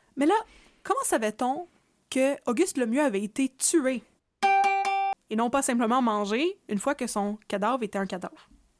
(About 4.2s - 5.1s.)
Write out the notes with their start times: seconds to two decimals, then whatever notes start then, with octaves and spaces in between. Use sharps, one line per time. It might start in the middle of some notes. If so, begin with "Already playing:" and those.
4.43 G4 G5
4.64 G4
4.85 G4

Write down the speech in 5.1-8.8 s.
et non pas simplement mangé une fois que son cadavre était un cadavre?